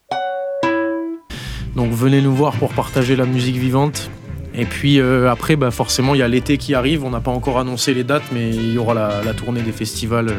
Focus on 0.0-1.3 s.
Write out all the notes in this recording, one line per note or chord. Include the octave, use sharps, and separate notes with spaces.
C#5 F#5
E4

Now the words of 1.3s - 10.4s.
Donc, venez nous voir pour partager la musique vivante. Et puis euh, après, bah, forcément, il y a l'été qui arrive. On n'a pas encore annoncé les dates, mais il y aura la, la tournée des festivals